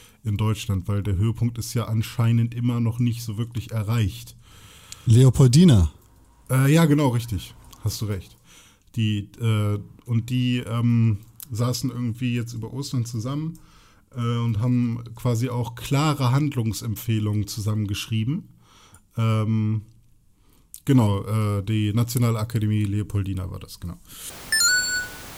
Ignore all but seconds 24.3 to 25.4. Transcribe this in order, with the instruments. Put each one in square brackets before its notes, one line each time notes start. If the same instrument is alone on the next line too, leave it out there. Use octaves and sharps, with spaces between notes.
[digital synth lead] A6
F6
F#6